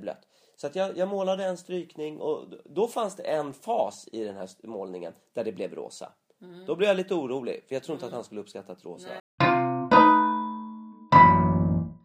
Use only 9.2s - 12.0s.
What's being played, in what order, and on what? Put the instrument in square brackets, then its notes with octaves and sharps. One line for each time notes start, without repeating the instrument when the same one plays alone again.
[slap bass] C3 [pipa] F4
[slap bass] A3 [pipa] D#4 B4
[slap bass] A1 F#2 A#2 [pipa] B5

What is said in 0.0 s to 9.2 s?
är blött. Så att jag, jag målade en strykning och då fanns det en fas i den här målningen där det blev rosa. Då blev jag lite orolig för jag tror inte att han skulle uppskatta ett rosa